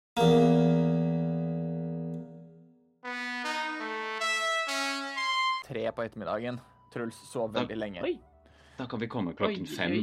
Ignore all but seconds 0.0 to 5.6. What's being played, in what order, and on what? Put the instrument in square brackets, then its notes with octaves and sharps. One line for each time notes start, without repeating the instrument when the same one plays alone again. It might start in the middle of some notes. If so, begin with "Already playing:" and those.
[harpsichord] E2 A#3
[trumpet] B3
D#4
A3
E5
C#4
C6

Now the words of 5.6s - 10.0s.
tre på ettermiddagen. Truls sov veldig lenge. Oi. Da kan vi komme klokken Oi, oi, fem,